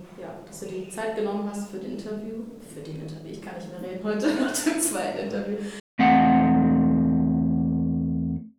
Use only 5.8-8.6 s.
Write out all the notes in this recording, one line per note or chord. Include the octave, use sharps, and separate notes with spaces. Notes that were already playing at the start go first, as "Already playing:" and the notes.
E2 A3 C4 F#5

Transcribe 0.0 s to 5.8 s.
Dass du dir die Zeit genommen hast für den Interview, für den Interview, ich kann nicht mehr reden heute nach dem zweiten Interview,